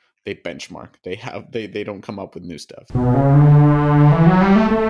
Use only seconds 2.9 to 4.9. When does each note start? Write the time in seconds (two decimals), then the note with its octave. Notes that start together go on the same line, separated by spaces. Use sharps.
2.95 B2
3.14 C#3
3.33 D3
4.12 E3
4.26 F#3
4.41 G3
4.56 A3
4.71 A3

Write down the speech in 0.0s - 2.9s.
They benchmark. They have they they don't come up with new stuff.